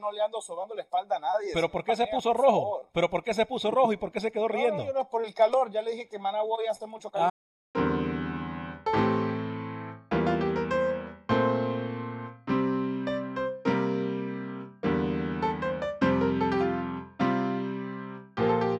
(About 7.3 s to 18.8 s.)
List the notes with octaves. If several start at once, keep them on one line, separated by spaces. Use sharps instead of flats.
E2 D3 G3 C4 A#4
A4
A2 E3 A3 C4 G4
E2 E3 G3 A#3 F4
F4
G4
A#4
C5
A#2 A3 C4 C5
C3 G3 C4
D5
C5
C3 G3 A#3 A#4
E2 D3 G3 A#3
A4
C5
D5
F2 C3 G3 C5
A#4
A4
G4
F4
C3 G3 C4 F4
A#2 F3 A#3 G4
A4
G4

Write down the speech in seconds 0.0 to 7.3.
no, le ando sobando la espalda a nadie. Pero ¿por qué se puso rojo? Pero ¿por qué se puso rojo y por qué se quedó riendo? No, no, no, por el calor. Ya le dije que Managua hace mucho calor.